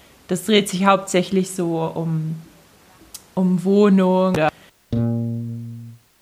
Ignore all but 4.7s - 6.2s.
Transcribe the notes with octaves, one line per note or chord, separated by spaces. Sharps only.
A#2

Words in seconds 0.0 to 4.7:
Das dreht sich hauptsächlich so um, um Wohnung oder